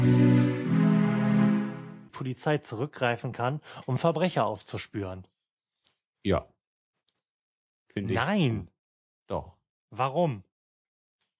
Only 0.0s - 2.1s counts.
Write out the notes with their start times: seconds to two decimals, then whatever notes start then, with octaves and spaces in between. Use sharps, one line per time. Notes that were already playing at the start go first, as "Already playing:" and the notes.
Already playing: B2 F#3 B3 D4
0.61 C3 E3 G#3